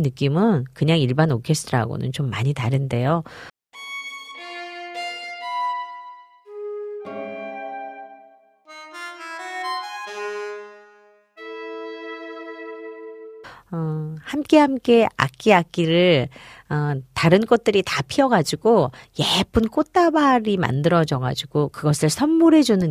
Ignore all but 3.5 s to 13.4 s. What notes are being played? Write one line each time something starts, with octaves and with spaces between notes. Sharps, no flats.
C#6
F4
F5
B5
G#4
G#3 C#4 E5 G5
D#4
F4
E4
F#4
C6
G#5
G#3
E4 A4 E5